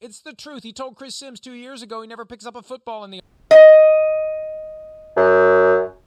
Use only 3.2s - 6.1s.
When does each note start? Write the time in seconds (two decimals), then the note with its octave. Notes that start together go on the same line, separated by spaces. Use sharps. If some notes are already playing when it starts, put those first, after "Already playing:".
3.51 D#5
5.16 F#2